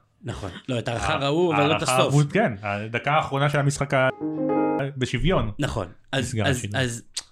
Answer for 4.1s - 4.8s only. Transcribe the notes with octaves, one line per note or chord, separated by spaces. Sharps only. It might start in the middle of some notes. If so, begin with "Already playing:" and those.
Already playing: G#4
D#3
C4
G#4
D#4 A#4